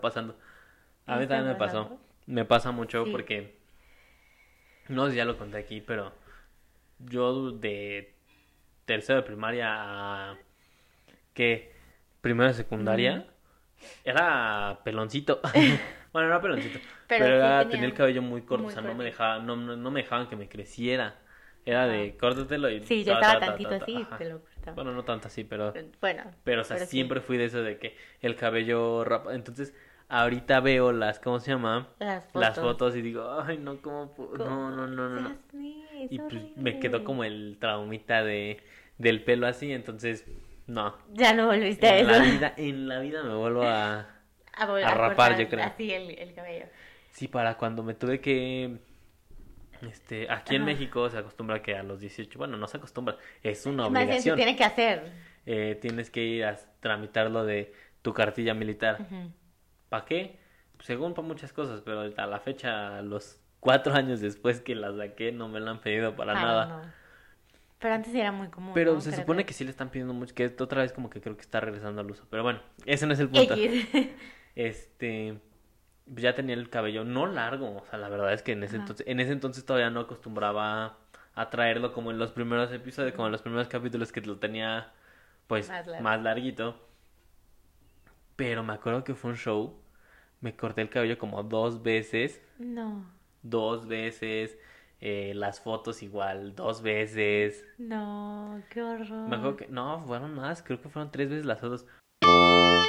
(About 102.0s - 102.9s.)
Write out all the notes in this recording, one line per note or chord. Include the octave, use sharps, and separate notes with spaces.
F2 A4 D6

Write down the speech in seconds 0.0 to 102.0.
pasando? A ¿Qué mí también me pasó, me pasa mucho Sí. porque, no sé si ya lo conté aquí, pero yo de tercero de primaria a, ¿qué? Primero de secundaria, era peloncito. bueno, no era peloncito, Pero pero, sí era- tenía tenía el cabello muy corto, muy o sea, no me dejaban, no, no, no me dejaban que me creciera. Era de córtatelo y Sí, yo ta, estaba ta, ta, tantito ta, ta, así, te lo cortaba. Bueno, no tanto así, pero Bueno. pero o sea, siempre fui de eso de que el cabello rapado. Entonces, ahorita veo las ¿cómo se llama? Las Las fotos. fotos y digo, "Ay, no, cómo pu- no, no, no, no, no." Dios mío, es Y pues me quedó como el traumita de del pelo así, entonces no. Ya no volviste a En eso. la vida en la vida me vuelvo a a, vol- a a rapar, yo creo. Así el, el cabello. Sí, para cuando me tuve que este, aquí en Ajá. México se acostumbra que a los 18, bueno, no se acostumbra, es una Más bien se obligación. tiene que hacer. Eh, tienes que ir a tramitar lo de tu cartilla militar. Ujú. ¿Para qué? Según para muchas cosas, pero a la fecha, los cuatro años después que la saqué, no me la han pedido para Ah, nada. no. Pero antes era muy común. Pero ¿no? se Creo supone que sí le están pidiendo mucho, que otra vez como que creo que está regresando al uso. Pero bueno, ese no es el punto. Este, ya tenía el cabello no largo, o sea, la verdad es que en ese Ajá. entonces, en ese entonces todavía no acostumbraba a traerlo como en los primeros episodios, como en los primeros capítulos que lo tenía pues Más largo. más larguito. Pero me acuerdo que fue un show, me corté el cabello como dos veces, no. dos veces, eh, las fotos igual, dos veces. No, qué horror. Me acuerdo que, no, fueron más, creo que fueron tres veces las fotos,